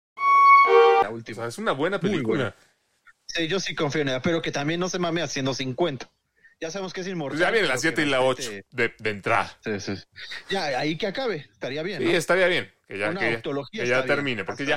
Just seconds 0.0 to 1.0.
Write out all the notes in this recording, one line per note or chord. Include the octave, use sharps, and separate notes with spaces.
C#6
G4 A#4